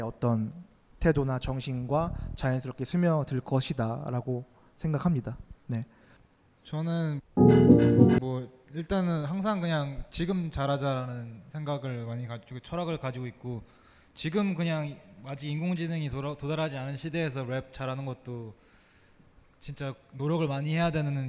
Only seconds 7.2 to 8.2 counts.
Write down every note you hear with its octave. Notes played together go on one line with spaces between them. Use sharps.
E2 B2 F#3 A3 G#4
A#2 F3 A#3 D4
C#3 F#3 A#3